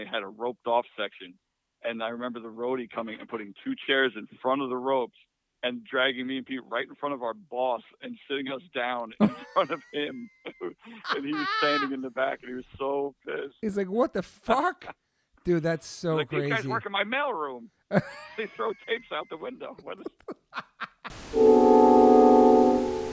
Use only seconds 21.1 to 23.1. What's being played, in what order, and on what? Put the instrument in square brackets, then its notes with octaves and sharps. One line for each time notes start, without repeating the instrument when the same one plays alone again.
[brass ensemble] B3 C4 D4 F#4 G#4 A4